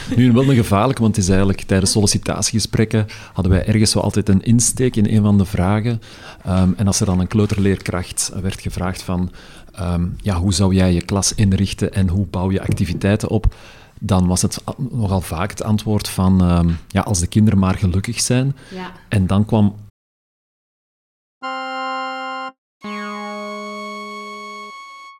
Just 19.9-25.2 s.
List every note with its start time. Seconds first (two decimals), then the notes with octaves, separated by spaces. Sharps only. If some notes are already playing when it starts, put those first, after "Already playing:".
21.43 C4 C6 F6
22.84 G#3 C#6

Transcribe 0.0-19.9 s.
Nu, wel een gevaarlijk, want het is eigenlijk tijdens sollicitatiegesprekken hadden wij ergens zo altijd een insteek in een van de vragen. Ehm, en als er dan een kleuterleerkracht werd gevraagd van ehm, ja, hoe zou jij je klas inrichten en hoe bouw je activiteiten op, dan was het nogal vaak het antwoord van ehm, ja, als de kinderen maar gelukkig zijn. Ja, En dan kwam